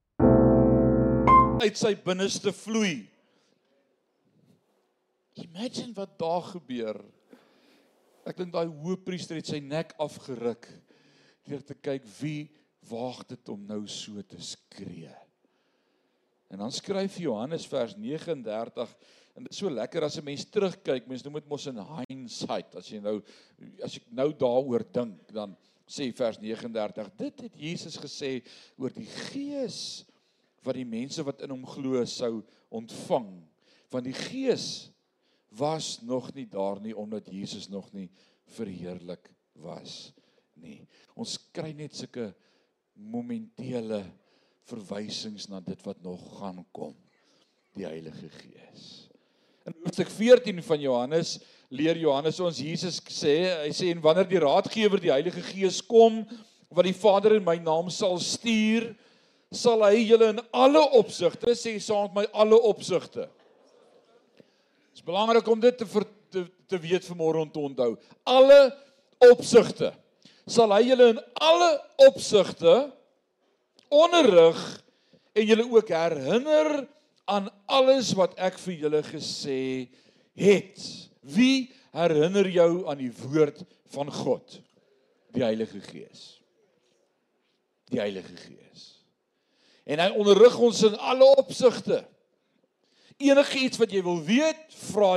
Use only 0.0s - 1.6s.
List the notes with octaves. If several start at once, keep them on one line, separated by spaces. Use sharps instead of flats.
C2 B2 A3 C4
C6